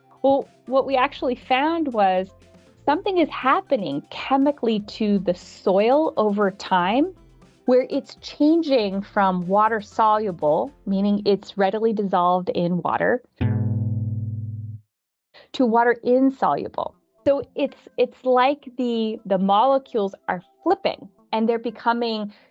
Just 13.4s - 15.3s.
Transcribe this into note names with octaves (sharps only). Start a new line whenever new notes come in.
G#2 B2